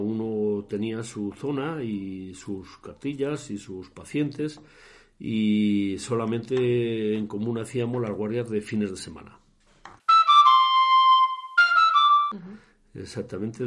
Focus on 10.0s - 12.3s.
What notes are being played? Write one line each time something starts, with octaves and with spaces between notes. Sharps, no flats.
E6
D6
C6
F6
E6
D6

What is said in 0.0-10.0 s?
uno tenía su zona y sus cartillas y sus pacientes y solamente en común hacíamos las guardias de fines de semana.